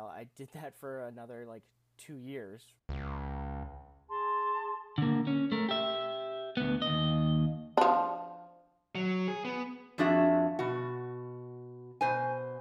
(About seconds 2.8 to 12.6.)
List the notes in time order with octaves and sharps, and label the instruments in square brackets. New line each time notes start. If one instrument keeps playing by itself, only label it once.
[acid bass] C#2
[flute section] G#4 A5 C6
[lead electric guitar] D3 A#3
C#4
A3 A#4
G4 E5
D2 B3
D#2 D#5
[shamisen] F3 D4
[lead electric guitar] F#3
G#4
B3
[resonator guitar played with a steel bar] F2 F3 D4 F#4 G#4 E5
B2 F#4
B2 C5 G#5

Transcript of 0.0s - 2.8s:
I did that for another like two years.